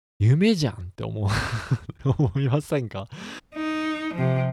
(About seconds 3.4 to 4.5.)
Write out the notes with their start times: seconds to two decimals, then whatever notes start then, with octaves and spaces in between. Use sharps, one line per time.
3.55 D#4
4.14 C3 F3